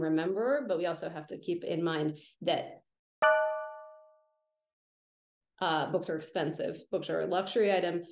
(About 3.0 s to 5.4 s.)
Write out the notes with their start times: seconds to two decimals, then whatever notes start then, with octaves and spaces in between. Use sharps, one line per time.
3.22 D#5 A5 D6 F#6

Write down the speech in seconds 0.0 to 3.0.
remember but we also have to keep in mind that